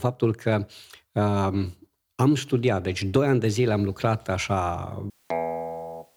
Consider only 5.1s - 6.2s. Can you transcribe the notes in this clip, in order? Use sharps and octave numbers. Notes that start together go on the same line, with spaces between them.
E2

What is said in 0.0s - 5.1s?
faptul că am studiat, deci doi ani de zile am lucrat așa